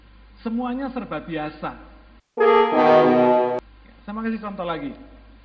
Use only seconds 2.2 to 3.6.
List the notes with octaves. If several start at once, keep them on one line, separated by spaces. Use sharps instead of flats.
A#3 G#4 A4
B2 D#3
B2